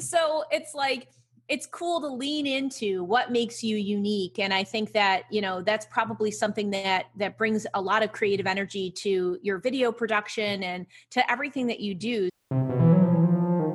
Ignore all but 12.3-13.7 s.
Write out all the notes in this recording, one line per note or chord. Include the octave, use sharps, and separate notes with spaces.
C3
B2
E3
F#3
F3
E3
F3
D#3